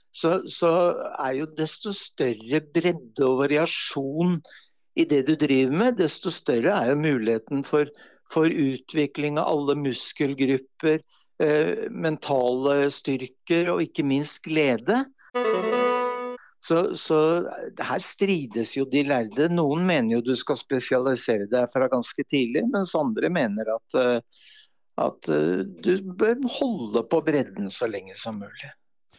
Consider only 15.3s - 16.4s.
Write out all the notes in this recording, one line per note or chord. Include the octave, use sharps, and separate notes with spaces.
B3
A3
F#3
A3
B3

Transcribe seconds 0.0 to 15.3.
så, så, er jo desto større bredde og variasjon i det du driver med, desto større er jo muligheten for, for utvikling av alle muskelgrupper, Eh, mentale styrker og ikke minst glede.